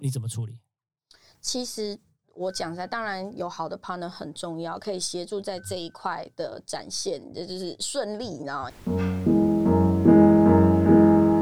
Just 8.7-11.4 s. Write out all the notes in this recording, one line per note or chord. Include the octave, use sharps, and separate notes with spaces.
F#2
E3 G#3
F#2
E3 G#3
F#2
E3 G#3